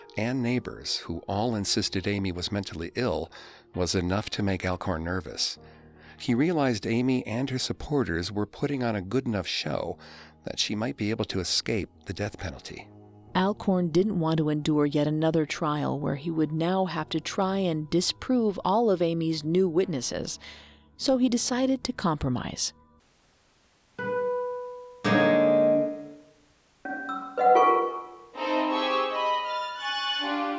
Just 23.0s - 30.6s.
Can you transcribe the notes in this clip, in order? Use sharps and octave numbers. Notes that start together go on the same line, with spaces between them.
B4
D3 G#3 A#3 D#4 C#5
C#4
E6
B4 D#5 F#5
F4 A4 A#4 G#5 C#6
C4 D#4 E4 A4 C5 A#5
G4 G#4 C5 G#5 C#6 E6
D#5 B5
F6 A6
G#5 C#6 F#6 A6
D4 F4 G4